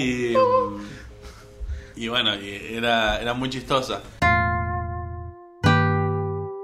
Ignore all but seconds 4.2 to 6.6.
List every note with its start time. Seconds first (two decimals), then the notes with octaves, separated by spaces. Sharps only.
4.22 E1 A2 F4
5.64 G2 D#3 A#3 G4 B4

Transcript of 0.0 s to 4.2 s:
Y, y bueno, y era, era muy chistosa.